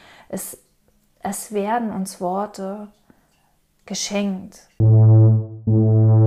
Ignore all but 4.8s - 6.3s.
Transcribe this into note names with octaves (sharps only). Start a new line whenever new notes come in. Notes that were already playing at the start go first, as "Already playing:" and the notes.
Already playing: A2
A2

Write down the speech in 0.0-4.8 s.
Es, es werden uns Worte geschenkt.